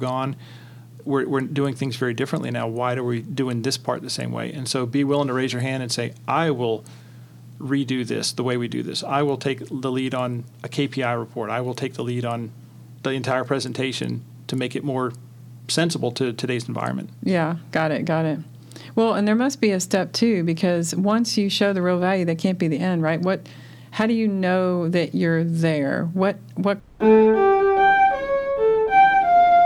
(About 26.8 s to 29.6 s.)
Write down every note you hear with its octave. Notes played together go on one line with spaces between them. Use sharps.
A3
G4
G5
C#5
A4
G5
F5